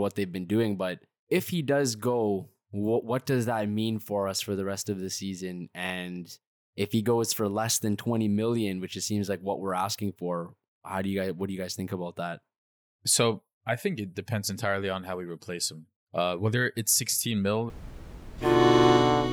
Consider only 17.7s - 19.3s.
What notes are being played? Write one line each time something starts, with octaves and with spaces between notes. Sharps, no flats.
B2 D3 D#4 F4 F#4